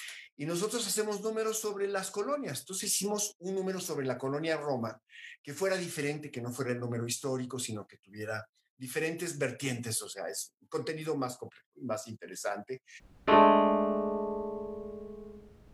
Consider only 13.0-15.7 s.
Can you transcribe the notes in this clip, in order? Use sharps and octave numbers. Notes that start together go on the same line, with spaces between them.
G#3 A3 D4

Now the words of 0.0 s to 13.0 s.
Y nosotros hacemos números sobre las colonias. Entonces hicimos un número sobre la colonia Roma que fuera diferente, que no fuera el número histórico, sino que tuviera diferentes vertientes, o sea, es un contenido más complejo, más interesante,